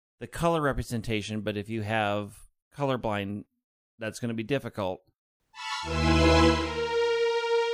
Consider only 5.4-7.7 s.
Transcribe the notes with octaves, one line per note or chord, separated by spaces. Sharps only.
A5 B5 C#6 E6 F6
D#2 E4 B4 G#5 C6 E6
A#4